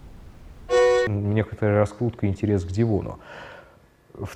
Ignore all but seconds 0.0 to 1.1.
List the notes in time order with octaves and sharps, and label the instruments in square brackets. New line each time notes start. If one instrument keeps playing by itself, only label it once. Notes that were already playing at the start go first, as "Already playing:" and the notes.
[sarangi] F#4 [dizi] B4